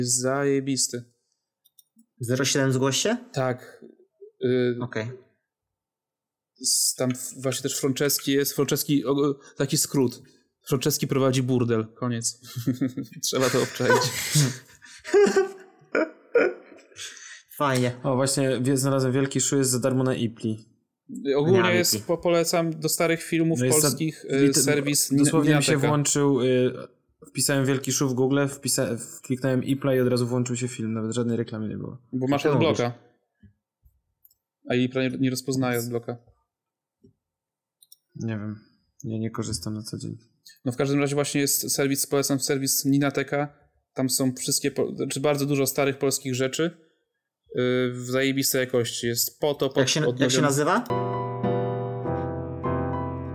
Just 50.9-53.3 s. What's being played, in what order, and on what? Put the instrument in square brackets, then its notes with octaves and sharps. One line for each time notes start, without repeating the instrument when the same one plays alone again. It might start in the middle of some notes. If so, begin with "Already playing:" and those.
Already playing: [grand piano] B2 G3 B3 F4 B5
B5
B2 G3 B3 F4
F2 C3 E3 B3
F2 C3 E3 B3 C6
B5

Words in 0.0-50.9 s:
jest zajebisty. 07 zgłoś się? Tak. Yy, Okej. s- tam właśnie też Franceski jest, Franceski, taki skrót. Franceski prowadzi burdel, koniec. Trzeba to obczaić. Fajnie. O, właśnie znalazłem Wielki Szu jest za darmo na Ipli. Ogólnie Nie, jest, po, polecam do starych filmów No za- polskich yy, to- serwis Dosłownie mi się włączył, y, wpisałem Wielki Szu w Google, wpisa, kliknąłem Ipla i od razu włączył się film, nawet żadnej reklamy nie było. Bo masz to od mówisz? bloka. A jej nie- nie rozpoznaje od bloka. Nie wiem, ja nie korzystam na co dzień. No w każdym razie właśnie jest serwis, polecam serwis Ninateka. Tam są wszystkie, po- znaczy bardzo dużo starych polskich rzeczy yy, w zajebistej jakości. Jest po to, pod, Jak się, jak się nazywa?